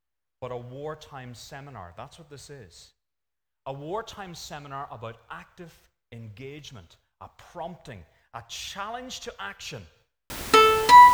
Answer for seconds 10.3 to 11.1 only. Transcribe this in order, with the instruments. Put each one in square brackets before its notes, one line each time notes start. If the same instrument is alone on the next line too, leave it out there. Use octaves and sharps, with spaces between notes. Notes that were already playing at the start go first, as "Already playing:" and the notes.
[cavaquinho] A4
B5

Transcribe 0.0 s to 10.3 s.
but a wartime seminar. That's what this is. A wartime seminar about active engagement, a prompting, a challenge to action